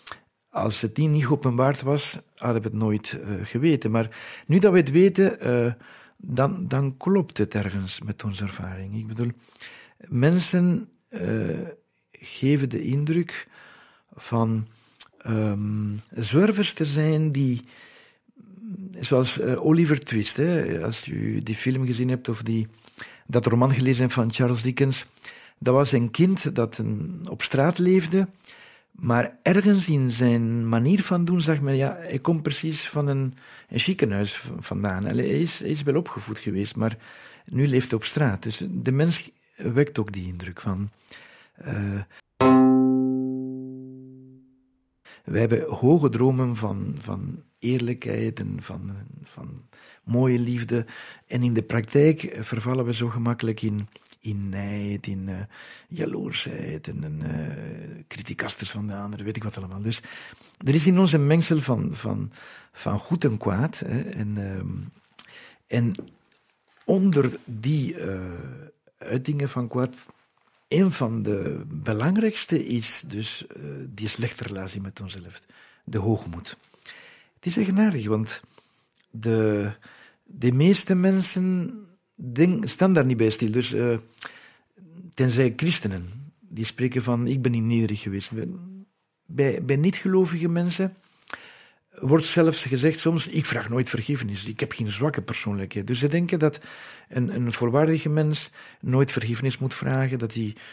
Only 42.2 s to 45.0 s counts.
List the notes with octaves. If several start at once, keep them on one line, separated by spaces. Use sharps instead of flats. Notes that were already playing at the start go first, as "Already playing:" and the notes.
C3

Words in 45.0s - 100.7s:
wij hebben hoge dromen van, van eerlijkheid en van, van mooie liefde. En in de praktijk vervallen we zo gemakkelijk in, in uh, jaloersheid en uh, criticasters van de anderen, weet ik wat allemaal. Dus er is in ons een mengsel van, van, van goed en kwaad. Hè, en, uh, en onder die uh, uitingen van kwaad, een van de belangrijkste is dus die slechte relatie met onszelf, de hoogmoed. Het is eigenaardig, want de, de meeste mensen denk, staan daar niet bij stil. Dus uh, tenzij christenen, die spreken van ik ben niet nederig geweest. Bij, bij niet-gelovige mensen wordt zelfs gezegd soms, ik vraag nooit vergiffenis, ik heb geen zwakke persoonlijkheid. Dus ze denken dat een, een volwaardige mens nooit vergiffenis moet vragen, dat hij